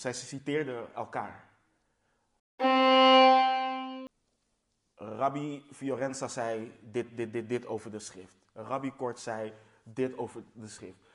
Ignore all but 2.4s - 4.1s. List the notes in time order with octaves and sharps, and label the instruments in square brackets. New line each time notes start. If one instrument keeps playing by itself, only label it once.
[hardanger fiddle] C4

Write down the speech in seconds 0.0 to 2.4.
zij citeerden elkaar.